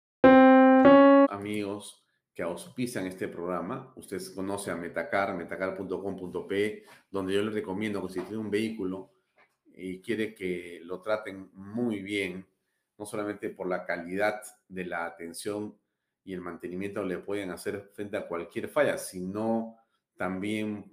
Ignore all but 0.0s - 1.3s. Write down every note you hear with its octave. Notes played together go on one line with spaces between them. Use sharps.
C4
C#4